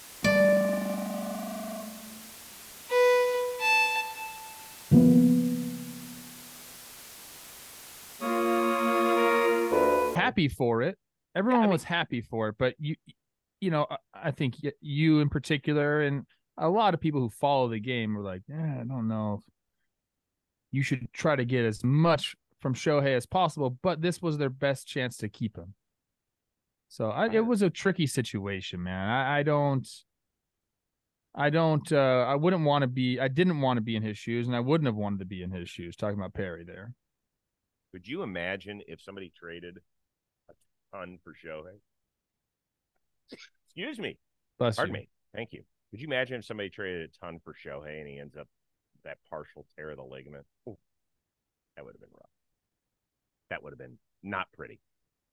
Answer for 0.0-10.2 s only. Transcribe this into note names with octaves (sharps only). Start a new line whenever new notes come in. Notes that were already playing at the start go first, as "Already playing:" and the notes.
G3 A3 D5
B4
A5
C#3 F3 A#3 B3
A#3 F4 C#5 D#6
A#4
D2 B4